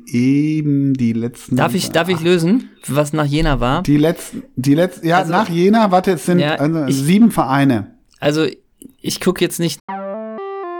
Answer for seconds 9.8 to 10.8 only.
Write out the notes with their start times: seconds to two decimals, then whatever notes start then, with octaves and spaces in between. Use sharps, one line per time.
9.88 G3
10.14 A3
10.38 G4
10.63 F4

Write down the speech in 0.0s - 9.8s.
eben die letzten. Darf ich, darf ich lösen, was nach Jena war? Die letzten, die letzten, ja, Also- nach Jena, warte, es sind Ja, also, ich- sieben Vereine. Also, ich gucke jetzt nicht